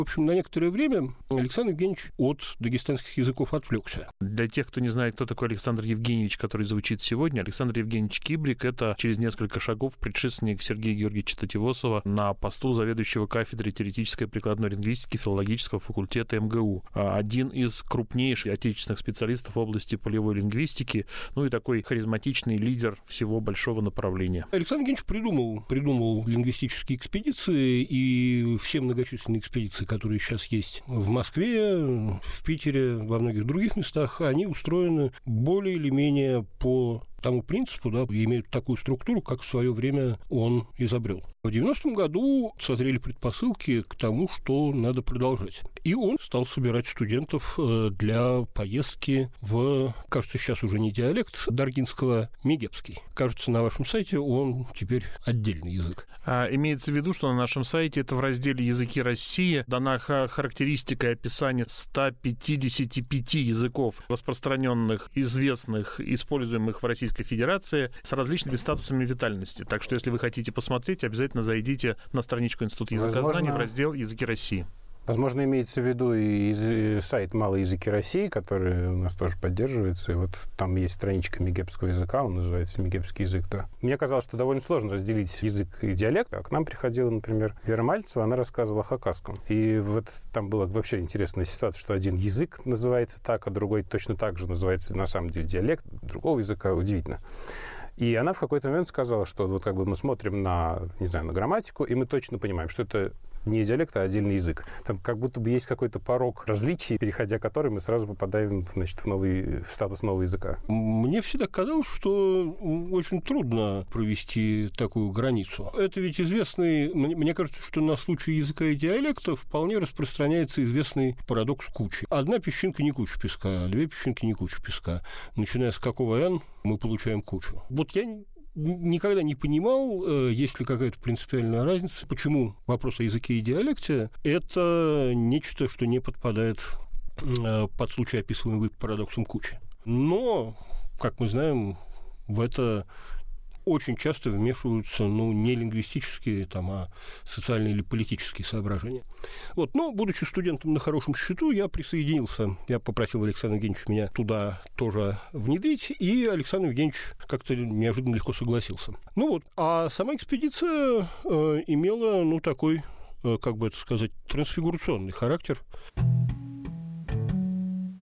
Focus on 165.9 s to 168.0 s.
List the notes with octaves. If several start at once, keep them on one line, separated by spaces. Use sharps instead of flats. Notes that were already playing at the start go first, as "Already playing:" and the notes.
B2 E3
C#4
E3
A2 D3
F#3